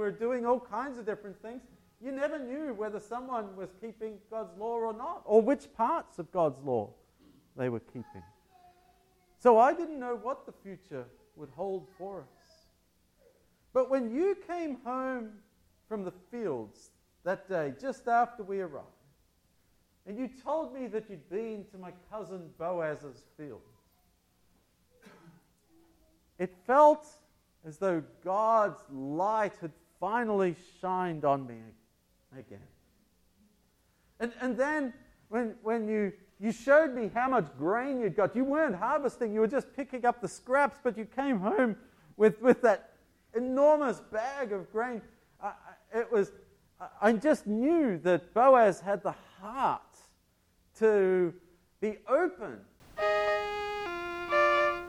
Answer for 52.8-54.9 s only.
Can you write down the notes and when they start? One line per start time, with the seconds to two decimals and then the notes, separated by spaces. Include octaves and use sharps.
52.99 G#4 D#5
53.86 F4
54.30 F4 D5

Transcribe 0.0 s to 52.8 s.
were doing all kinds of different things. You never knew whether someone was keeping God's law or not, or which parts of God's law they were keeping. So I didn't know what the future would hold for us. But when you came home from the fields that day, just after we arrived, and you told me that you'd been to my cousin Boaz's field, it felt as though God's light had finally shined on me again. And, and then when, when you, you showed me how much grain you'd got, you weren't harvesting, you were just picking up the scraps, but you came home with, with that enormous bag of grain. It was, I just knew that Boaz had the heart to be open